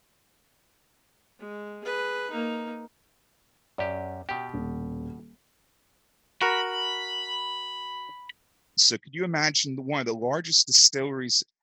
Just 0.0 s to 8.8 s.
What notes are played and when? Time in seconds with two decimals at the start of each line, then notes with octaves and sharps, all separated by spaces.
1.39 G#3
1.84 G#4 B4
2.30 A#3 D#4
3.78 F#2 G4 D5
4.29 B2 G4 G5
4.54 D#1
6.42 F#4 A#4 B5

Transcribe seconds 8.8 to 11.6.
So could you imagine the, one of the largest distilleries